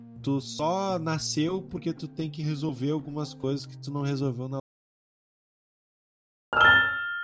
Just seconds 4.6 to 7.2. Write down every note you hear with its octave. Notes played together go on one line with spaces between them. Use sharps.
E6 F6 A6 G7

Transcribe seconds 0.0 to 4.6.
tu só nasceu porque tu tem que resolver algumas coisas que tu não resolveu na